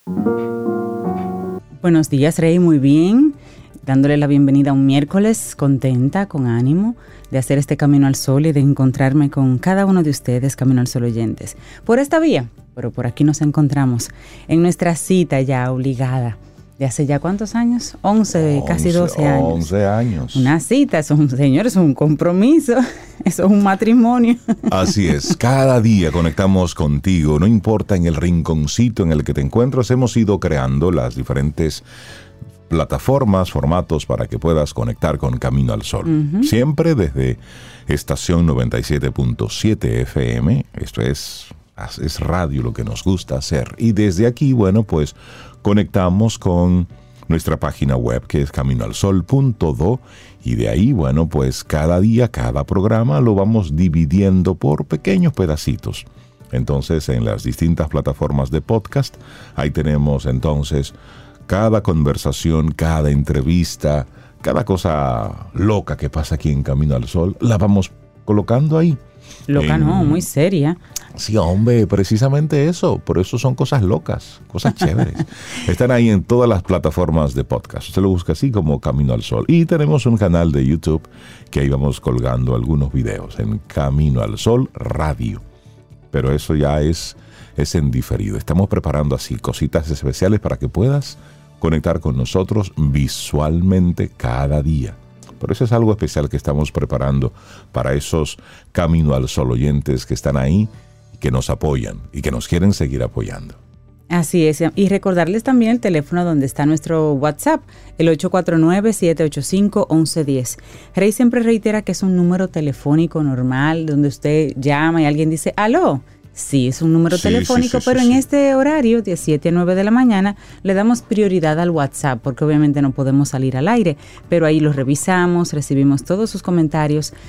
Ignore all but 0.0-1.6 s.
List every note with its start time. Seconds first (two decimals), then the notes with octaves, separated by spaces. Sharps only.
0.07 F#2
0.17 G#2
0.26 A#2 A#3
0.66 G#2 F4
1.04 F#2 F#4
1.43 F#4